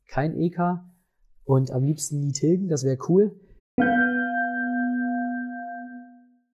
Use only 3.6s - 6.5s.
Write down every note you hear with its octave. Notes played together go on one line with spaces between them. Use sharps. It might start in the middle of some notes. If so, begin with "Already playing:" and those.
B3 F5 G6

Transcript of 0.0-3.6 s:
Kein EK und am liebsten nie tilgen, das wäre cool.